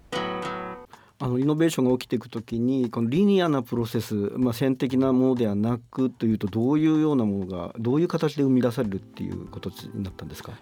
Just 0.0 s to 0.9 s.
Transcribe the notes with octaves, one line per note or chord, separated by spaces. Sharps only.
A2 F#3 B3
A2 F#3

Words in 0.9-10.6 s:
あのイノベーションが起きていくときにこのリニアなプロセス、まあ、線的なものではなくというとどういうようなものがどういう形で生み出されるっていうことになったんですか？